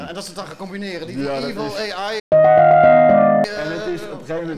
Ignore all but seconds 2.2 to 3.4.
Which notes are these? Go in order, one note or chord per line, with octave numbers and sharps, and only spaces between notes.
D#3 D#5
F#5
D#3 F5
F5
B3 D#5
G#3 D5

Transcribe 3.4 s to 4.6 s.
eh, en het is op een gegeven moment...